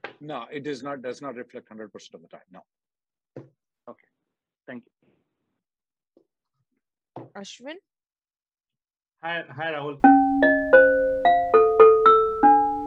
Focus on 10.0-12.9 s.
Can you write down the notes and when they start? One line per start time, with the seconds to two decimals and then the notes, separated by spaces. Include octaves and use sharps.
10.04 C#4
10.43 D#5
10.73 C5
11.25 F5
11.54 A4
11.80 A4
12.06 E6
12.43 D4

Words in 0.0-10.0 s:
No, it is not. Does not reflect 100% of the time. No. Okay. Thank you. Ashwin? Hi, hi Rahul.